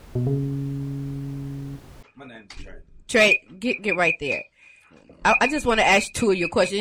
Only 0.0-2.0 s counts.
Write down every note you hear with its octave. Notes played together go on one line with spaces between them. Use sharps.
B2
C#3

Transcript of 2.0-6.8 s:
My name's Trey. Trey, get get right there. I, I just want to ask two of your questions.